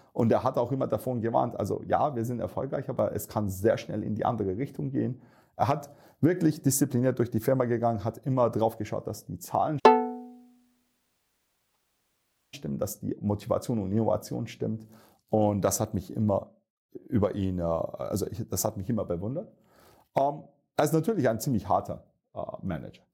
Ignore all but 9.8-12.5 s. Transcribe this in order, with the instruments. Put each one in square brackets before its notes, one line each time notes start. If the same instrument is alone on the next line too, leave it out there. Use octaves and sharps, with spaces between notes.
[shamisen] B3 A4